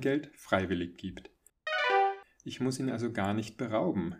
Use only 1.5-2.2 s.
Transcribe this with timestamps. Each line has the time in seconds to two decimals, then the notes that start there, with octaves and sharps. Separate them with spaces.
1.67 D#5
1.72 F#5
1.78 D5
1.84 B4
1.90 G4